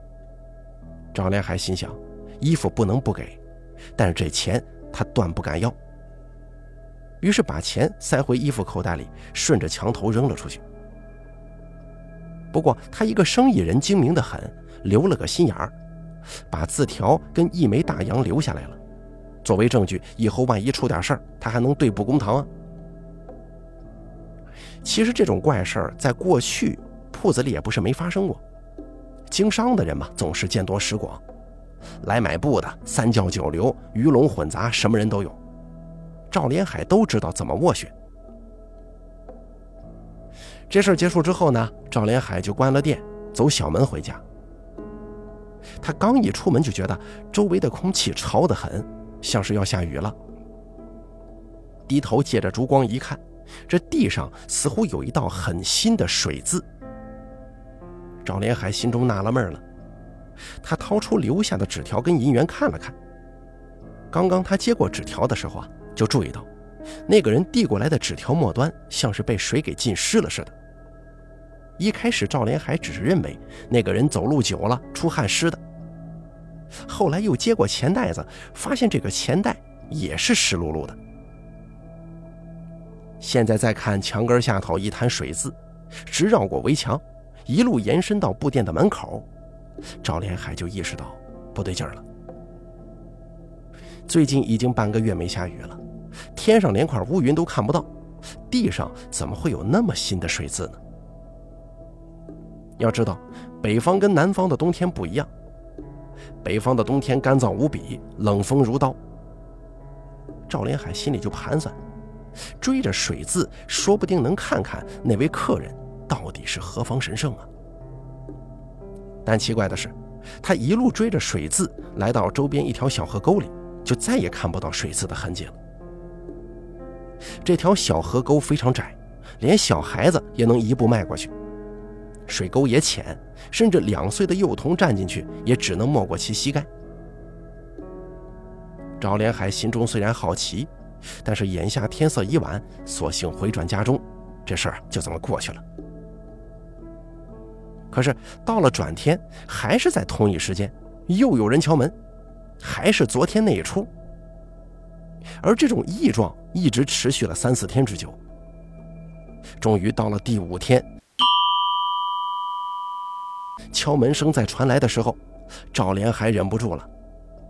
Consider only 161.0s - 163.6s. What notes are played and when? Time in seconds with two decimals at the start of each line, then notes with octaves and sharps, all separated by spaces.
161.19 B5 D6 F#7 G7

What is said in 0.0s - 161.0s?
张连海心想，衣服不能不给，但是这钱他断不敢要。于是把钱塞回衣服口袋里，顺着墙头扔了出去。不过他一个生意人精明的很，留了个心眼儿，把字条跟一枚大洋留下来了，作为证据，以后万一出点事儿，他还能对簿公堂啊。其实这种怪事儿在过去铺子里也不是没发生过，经商的人嘛，总是见多识广，来买布的三教九流、鱼龙混杂，什么人都有。赵连海都知道怎么斡旋。这事儿结束之后呢，赵连海就关了店，走小门回家。他刚一出门就觉得周围的空气潮得很，像是要下雨了。低头借着烛光一看，这地上似乎有一道很新的水渍。赵连海心中纳了闷了，他掏出留下的纸条跟银元看了看。刚刚他接过纸条的时候啊。就注意到，那个人递过来的纸条末端像是被水给浸湿了似的。一开始赵连海只是认为那个人走路久了出汗湿的，后来又接过钱袋子，发现这个钱袋也是湿漉漉的。现在再看墙根下头一滩水渍，直绕过围墙，一路延伸到布店的门口，赵连海就意识到不对劲了。最近已经半个月没下雨了。天上连块乌云都看不到，地上怎么会有那么新的水渍呢？要知道，北方跟南方的冬天不一样，北方的冬天干燥无比，冷风如刀。赵连海心里就盘算，追着水渍，说不定能看看那位客人到底是何方神圣啊！但奇怪的是，他一路追着水渍，来到周边一条小河沟里，就再也看不到水渍的痕迹了。这条小河沟非常窄，连小孩子也能一步迈过去。水沟也浅，甚至两岁的幼童站进去也只能没过其膝盖。赵连海心中虽然好奇，但是眼下天色已晚，索性回转家中，这事儿就这么过去了。可是到了转天，还是在同一时间，又有人敲门，还是昨天那一出。而这种异状一直持续了三四天之久。终于到了第五天，